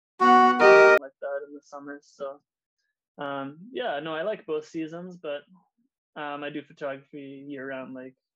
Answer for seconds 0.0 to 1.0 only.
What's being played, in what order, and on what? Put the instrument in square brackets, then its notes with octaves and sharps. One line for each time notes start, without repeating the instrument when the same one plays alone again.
[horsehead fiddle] B3 F#5 [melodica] F#4
[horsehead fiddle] G4 D#5 [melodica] A#4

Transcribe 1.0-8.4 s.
like that in the summers. So, um, yeah, no, I like both seasons, but um, I do photography year round. Like